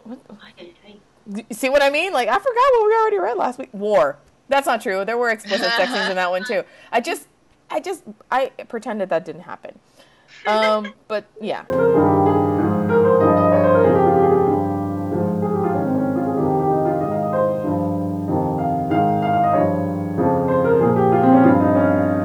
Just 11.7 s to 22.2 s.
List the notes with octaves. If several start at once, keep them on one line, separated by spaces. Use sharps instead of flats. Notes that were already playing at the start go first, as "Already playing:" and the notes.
Already playing: F2 C#3 F3 C5
A#4
G2 D#3 G#4
G4
G#4
G#2 F3
A#4
C5
G2 F3 D#5
D#5
C#5
C5
A#4
F2 C#3 F3 G#4
G4
F4
G4
G#4
G4
G2 F3
G#2 F3
G#4
G4
F4
G#2 D#3 C#4
C4
C#4
F4
G#4
F2 C3 D#3 G4
G4
G4
D#4
F4
G#2 D#3 D#5
F5
D#5
C5
G2 F3
F2 C3 D#3
F5
G#2 D#3 F5
F5
F5
D#5
G2 F3 C#5
F2 C#3 F3
C5
A#4
A#2 F3 G#4
G4
F4
C4
C#4
G2 F3 F4
D#4
C#4